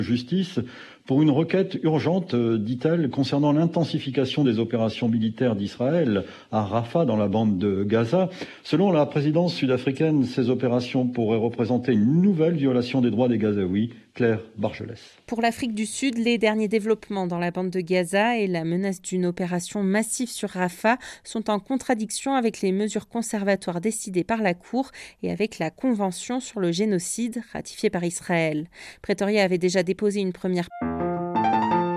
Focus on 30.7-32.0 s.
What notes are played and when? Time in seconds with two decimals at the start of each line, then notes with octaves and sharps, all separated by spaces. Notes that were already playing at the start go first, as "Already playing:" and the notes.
Already playing: F5
30.81 E2
31.00 F3
31.17 F3
31.35 A2 A5
31.44 G5
31.53 A2 A5
31.62 A#5
31.71 F3 A5